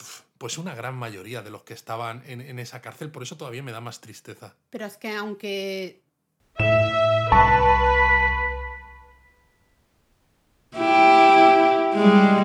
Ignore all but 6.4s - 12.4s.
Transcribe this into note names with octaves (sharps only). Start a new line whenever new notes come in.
A2 E5 E7
C2 B4 A5 B5 C#6
E4 G4
G3 G#3